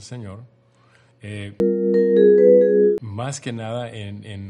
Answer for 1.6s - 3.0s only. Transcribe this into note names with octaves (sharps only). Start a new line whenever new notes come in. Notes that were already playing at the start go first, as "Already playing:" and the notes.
Already playing: G3 C4 F4 A#4
G3 C4 F4 A#4
G#4
B4
G#4
F4